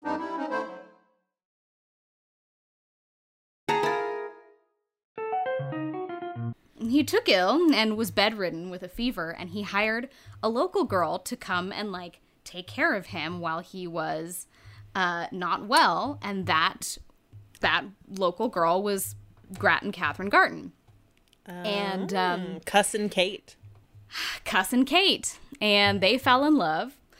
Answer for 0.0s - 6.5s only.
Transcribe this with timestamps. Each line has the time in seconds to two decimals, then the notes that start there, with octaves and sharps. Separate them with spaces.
0.04 F2 G3 B3 D4 D#4
0.19 G3 E4
0.37 C4 C#4 D#4
0.50 D3 A3 E4 C5
0.66 F#3
3.69 G#4 F#5 A5 A#5
3.83 E4 F4 A#4
5.18 A4
5.32 F#5
5.46 C5
5.59 C#3
5.72 D#4
5.94 F#4
6.09 F4
6.22 F4
6.36 A#2